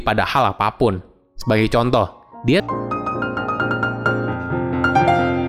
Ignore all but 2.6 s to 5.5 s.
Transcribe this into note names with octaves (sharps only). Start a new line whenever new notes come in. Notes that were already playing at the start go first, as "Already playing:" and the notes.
Already playing: A#1
A#2 G#3 C4 C6
A#1 D#6
D#6
A#2 G#3 C4
F6
A#1 F6
D#6
A#2 G#3 C4 F6
F6
A#1 F6
A#2 G#3 C4 F6
F2
C3 F3
F2
F6
C3 G5
F3
F5
F2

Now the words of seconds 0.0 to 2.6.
pada hal apa pun. Sebagai contoh, dia